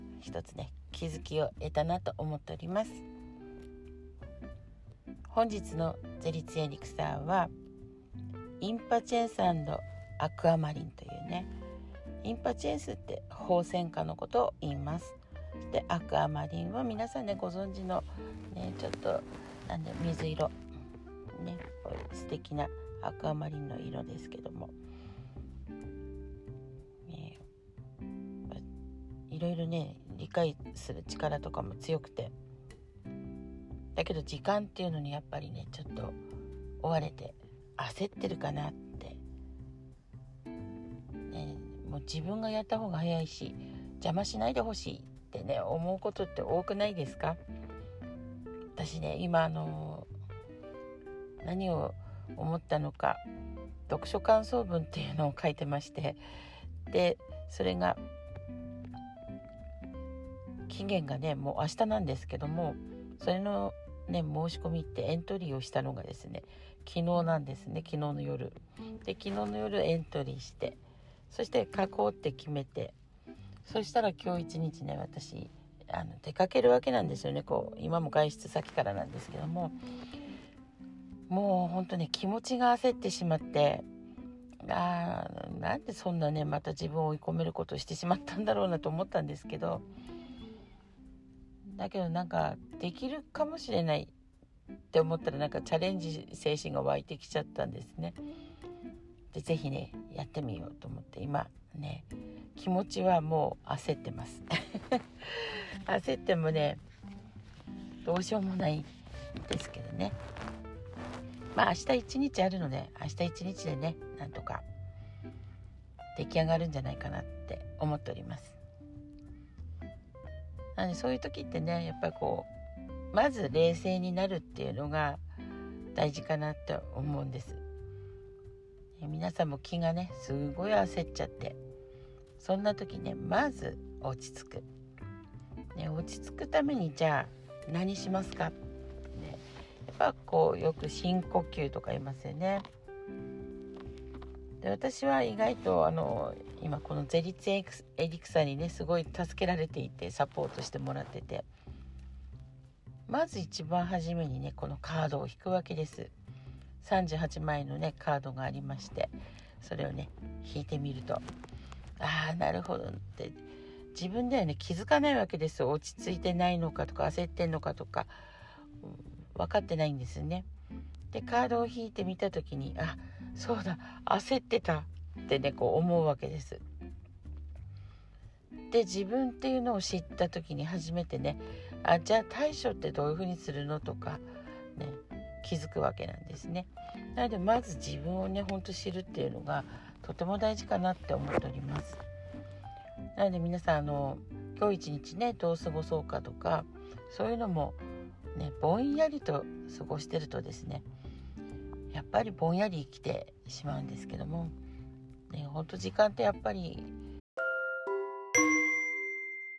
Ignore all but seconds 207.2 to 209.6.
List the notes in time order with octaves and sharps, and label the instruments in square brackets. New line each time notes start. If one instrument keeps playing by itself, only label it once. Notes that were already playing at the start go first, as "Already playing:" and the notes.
[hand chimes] C5 E5 F6
G4 B5
[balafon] D#4 B4 [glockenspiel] C7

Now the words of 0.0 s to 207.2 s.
一つね気づきを得たなと思っております。本日のゼリツエリクサーはインパチェンスアクアマリンというね。インパチェンスって放線化のことを言います。でアクアマリンは皆さんねご存知のねちょっとなんで水色。ね素敵なアクアマリンの色ですけども、ね、いろいろね理解する力とかも強くて。だけど時間っていうのにやっぱりねちょっと追われて焦ってるかなって、ね、もう自分がやった方が早いし邪魔しないでほしいってね思うことって多くないですか？私ね今あの何を思ったのか読書感想文っていうのを書いてましてでそれが期限がねもう明日なんですけどもそれのね申し込みってエントリーをしたのがですね昨日なんですね昨日の夜。で昨日の夜エントリーしてそして書こうって決めてそしたら今日一日ね私あの出かけるわけなんですよねこう今も外出先からなんですけども。もうほんとね気持ちが焦ってしまってあーなんでそんなねまた自分を追い込めることをしてしまったんだろうなと思ったんですけどだけどなんかできるかもしれないって思ったらなんかチャレンジ精神が湧いてきちゃったんですね。で是非ねやってみようと思って。今ね気持ちはもう焦ってます。焦ってもねどうしようもないですけどね。まあ明日一日あるので明日一日でねなんとか出来上がるんじゃないかなって思っております。なのそういう時ってねやっぱりこうまず冷静になるっていうのが大事かなって思うんです。皆さんも気がねすごい焦っちゃってそんな時ねまず落ち着く、ね、落ち着くためにじゃあ何しますか、ね、やっぱこうよく深呼吸とか言いますよね。で私は意外とあの今このゼリツエリクサにねすごい助けられていてサポートしてもらってて。まず一番初めにねこのカードを引くわけです。38枚のねカードがありまして それをね引いてみると。ああなるほどって。自分ではね気づかないわけです落ち着いてないのかとか焦ってんのかとか、うん、分かってないんですよね。でカードを引いてみた時にあそうだ焦ってたってねこう思うわけです。で自分っていうのを知った時に初めてねあじゃあ対処ってどういうふうにするのとかね気づくわけなんですね。なのでまず自分をねほんと知るっていうのがとても大事かなって思っております。なので皆さんあの今日一日ねどう過ごそうかとかそういうのもねぼんやりと過ごしてるとですねやっぱりぼんやり生きてしまうんですけども、ね、ほんと時間ってやっぱり